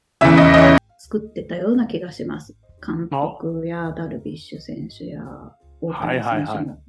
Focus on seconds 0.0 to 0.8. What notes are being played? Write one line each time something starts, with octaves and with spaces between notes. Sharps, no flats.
E2 C#3 E3 E5
D#5
C#3 E3 D#5
C#5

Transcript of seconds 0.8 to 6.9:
作ってたような気がします。監督やダルビッシュ選手や大谷選手も。